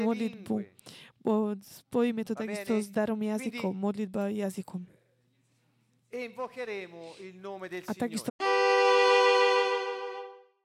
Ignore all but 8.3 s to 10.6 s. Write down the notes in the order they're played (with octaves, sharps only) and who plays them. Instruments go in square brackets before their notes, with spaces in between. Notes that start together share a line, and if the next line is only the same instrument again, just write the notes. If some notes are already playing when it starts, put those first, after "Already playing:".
[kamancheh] G4 B4